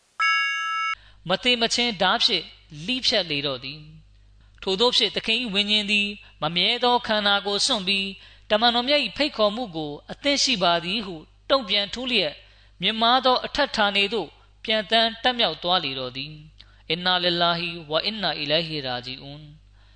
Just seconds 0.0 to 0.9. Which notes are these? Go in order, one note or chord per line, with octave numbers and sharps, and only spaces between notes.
E6 G#6 C#7 F7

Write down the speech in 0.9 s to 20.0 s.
မသေးမချင်းဓာဖြင့်လိဖြတ်လေတော့သည်ထို့သောဖြင့်တခင်၏ဝိညာဉ်သည်မမြဲသောခန္ဓာကိုစွန့်ပြီးတမန်တော်မြတ်၏ဖိတ်ခေါ်မှုကိုအသင့်ရှိပါသည်ဟုတုံ့ပြန်ထူးလျက်မြင်မာသောအထက်ဌာနေသို့ပြန်တန်းတက်မြောက်သွားလေတော့သည် အင်နာလ illah ဝအင်နာအီလိုင်ဟီရာဂျီအွန်